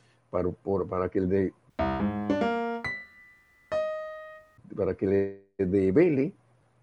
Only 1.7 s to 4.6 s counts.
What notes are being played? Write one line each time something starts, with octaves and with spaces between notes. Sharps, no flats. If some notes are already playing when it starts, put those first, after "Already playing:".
C2
G#2
D4
A#3
B6
D#5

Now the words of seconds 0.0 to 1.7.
para, para, que, le,